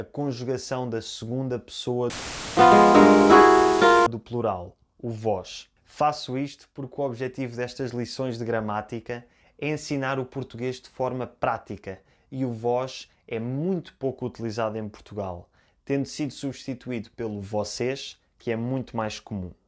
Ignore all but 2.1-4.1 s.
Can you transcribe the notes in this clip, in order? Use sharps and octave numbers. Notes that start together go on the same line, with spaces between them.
F3 B3 F4
G#3
G2 G#3 A#4
E4 F#4 G#4
F4 A#4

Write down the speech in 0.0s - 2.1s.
conjugação da segunda pessoa